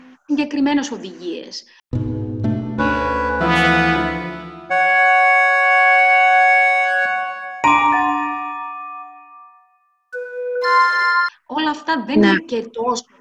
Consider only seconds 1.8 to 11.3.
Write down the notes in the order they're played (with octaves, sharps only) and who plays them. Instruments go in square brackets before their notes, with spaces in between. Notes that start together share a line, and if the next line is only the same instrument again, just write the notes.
[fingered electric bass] G#2 B2
B2 A3 D4
[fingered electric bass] D2 [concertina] C#4 B4
[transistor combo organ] E3 F3 [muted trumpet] B3 [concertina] E5
[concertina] C#5 F#5
[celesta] D4 C6 D7 [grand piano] A#5 [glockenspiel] D6 D#7
[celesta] F#5 A6
[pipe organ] B4
[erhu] C6 [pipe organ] F6 A6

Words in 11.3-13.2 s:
Όλα αυτά δεν ναι. είναι και τόσο